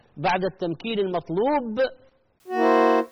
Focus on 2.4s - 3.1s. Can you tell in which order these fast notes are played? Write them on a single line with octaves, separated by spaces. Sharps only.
F#4 A#3 E4 C5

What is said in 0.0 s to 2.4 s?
بعد التمكين المطلوب.